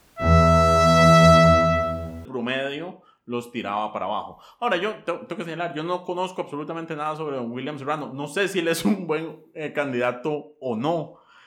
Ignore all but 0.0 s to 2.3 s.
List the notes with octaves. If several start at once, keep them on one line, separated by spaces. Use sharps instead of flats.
E2 E5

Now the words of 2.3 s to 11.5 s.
promedio los tiraba para abajo. Ahora, yo tengo, que señalar, yo no conozco absolutamente nada sobre William Serrano. No sé si él es un buen eh, candidato o no.